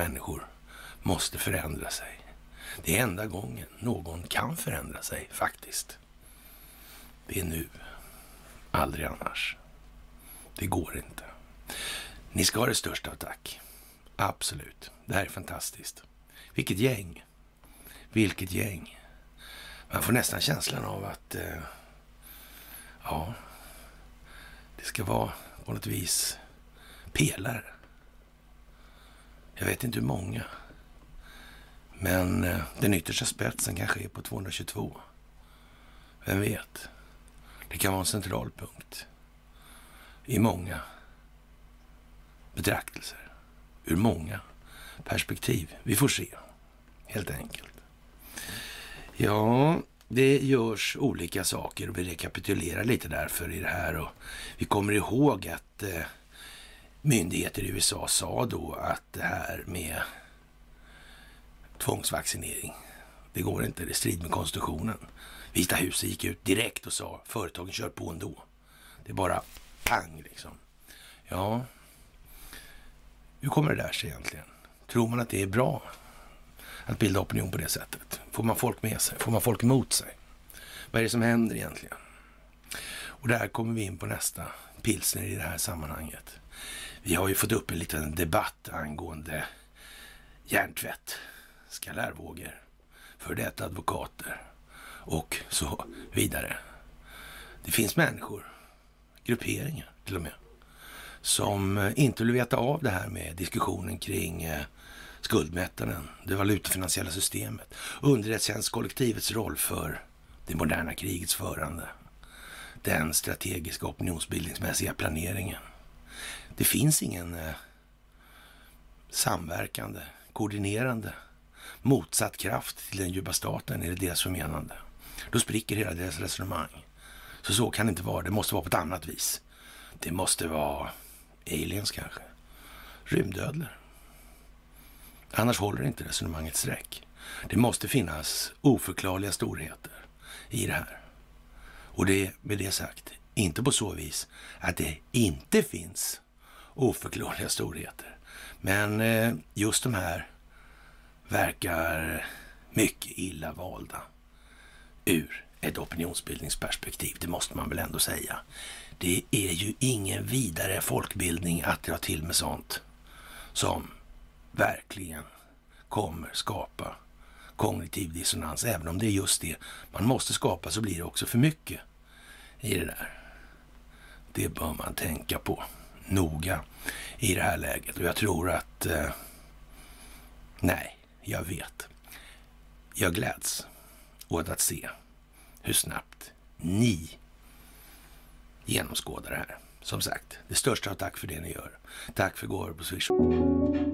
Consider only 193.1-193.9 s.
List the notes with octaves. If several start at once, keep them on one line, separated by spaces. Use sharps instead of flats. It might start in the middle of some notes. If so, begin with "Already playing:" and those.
Already playing: F#4
E2
C#4
D4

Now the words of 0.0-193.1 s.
människor måste förändra sig. Det är enda gången någon kan förändra sig faktiskt. Det är nu, aldrig annars. Det går inte. Ni ska ha det största av tack. Absolut. Det här är fantastiskt. Vilket gäng. Vilket gäng. Man får nästan känslan av att eh, ja, det ska vara på något vis pelare. Jag vet inte hur många. Men eh, den yttersta spetsen kanske är på 222. Vem vet? Det kan vara en central punkt i många betraktelser. Ur många perspektiv. Vi får se, helt enkelt. Ja, det görs olika saker och vi rekapitulerar lite därför i det här. Och vi kommer ihåg att eh, myndigheter i USA sa då att det här med tvångsvaccinering, det går inte, det strider med konstitutionen. Vita huset gick ut direkt och sa företagen kör på ändå. Det är bara pang liksom. Ja, hur kommer det där sig egentligen? Tror man att det är bra att bilda opinion på det sättet? Får man folk med sig? Får man folk emot sig? Vad är det som händer egentligen? Och där kommer vi in på nästa pilsner i det här sammanhanget. Vi har ju fått upp en liten debatt angående hjärntvätt, skalärvågor, för detta advokater och så vidare. Det finns människor, grupperingar till och med, som inte vill veta av det här med diskussionen kring eh, skuldmättnaden, det valutafinansiella systemet, underrättelsetjänstkollektivets roll för det moderna krigets förande, den strategiska opinionsbildningsmässiga planeringen. Det finns ingen eh, samverkande, koordinerande, motsatt kraft till den djupa staten, är det deras förmenande. Då spricker hela deras resonemang. Så så kan det inte vara. Det måste vara på ett annat vis. Det måste vara aliens kanske. Rymdödlor. Annars håller inte resonemanget sträck. Det måste finnas oförklarliga storheter i det här. Och det med det sagt, inte på så vis att det inte finns oförklarliga storheter. Men eh, just de här verkar mycket illa valda ur ett opinionsbildningsperspektiv. Det måste man väl ändå säga. Det är ju ingen vidare folkbildning att dra till med sånt som verkligen kommer skapa kognitiv dissonans. Även om det är just det man måste skapa så blir det också för mycket i det där. Det bör man tänka på noga i det här läget. Och jag tror att... Eh, nej, jag vet. Jag gläds åt att se hur snabbt ni genomskådar det här. Som sagt, det största av tack för det ni gör. Tack för gåvor på Swish